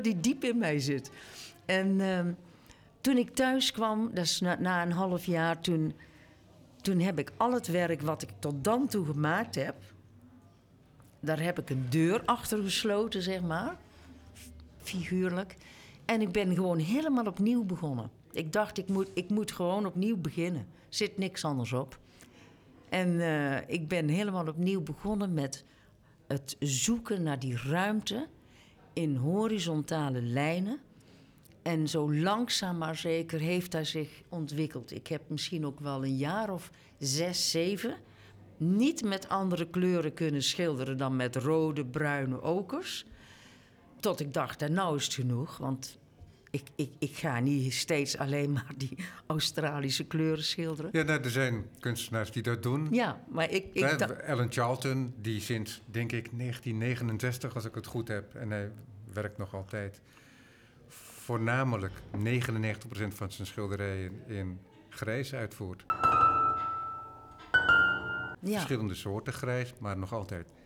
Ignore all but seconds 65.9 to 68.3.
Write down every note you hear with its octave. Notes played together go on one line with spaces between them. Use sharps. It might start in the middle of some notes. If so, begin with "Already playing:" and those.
Already playing: E6
E6
D#6
E6
F#6
F6